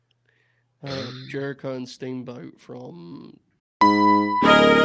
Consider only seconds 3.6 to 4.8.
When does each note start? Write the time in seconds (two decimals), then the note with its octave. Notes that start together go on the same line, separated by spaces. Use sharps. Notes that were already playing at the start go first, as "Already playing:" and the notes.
3.81 G#2 B5
4.42 D1 G#4 A#4 D#5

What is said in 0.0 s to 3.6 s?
Uh, Jericho and Steamboat from